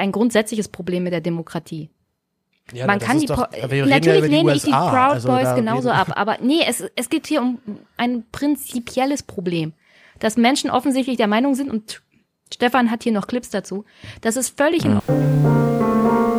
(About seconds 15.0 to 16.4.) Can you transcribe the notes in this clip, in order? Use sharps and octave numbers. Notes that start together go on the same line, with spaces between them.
D3 C4
A#3
A3
A#3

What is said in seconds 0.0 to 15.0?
ein grundsätzliches Problem mit der Demokratie. Ja, Man kann die doch- natürlich lehne ich die USA, Proud also Boys genauso ab, aber nee, es, es geht hier um ein prinzipielles Problem, dass Menschen offensichtlich der Meinung sind und Stefan hat hier noch Clips dazu, dass es völlig in Mhm.